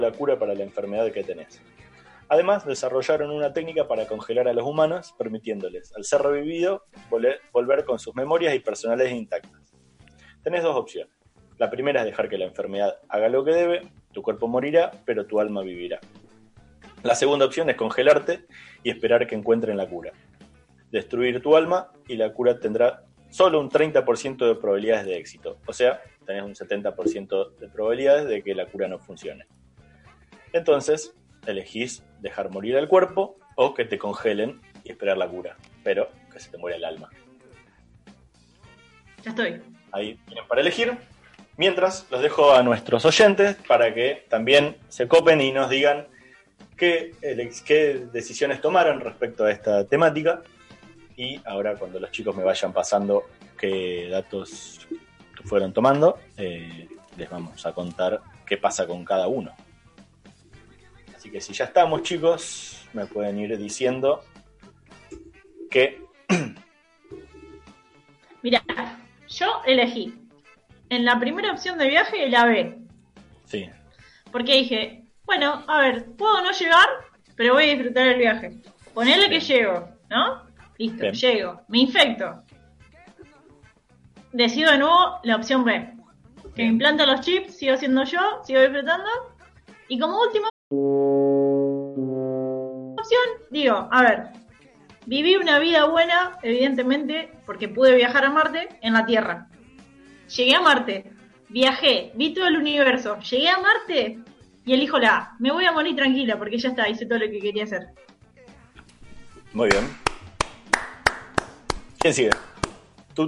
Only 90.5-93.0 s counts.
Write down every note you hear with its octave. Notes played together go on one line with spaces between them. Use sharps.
C#3
C3